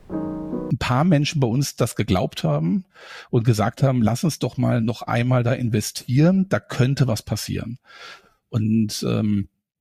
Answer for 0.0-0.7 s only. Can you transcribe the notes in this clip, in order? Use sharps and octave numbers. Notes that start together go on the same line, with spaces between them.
F#2 D#3 G#3 D#4
D#3 F#3 B3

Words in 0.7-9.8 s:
ein paar Menschen bei uns das geglaubt haben und gesagt haben, lass uns doch mal noch einmal da investieren, da könnte was passieren. Und ähm,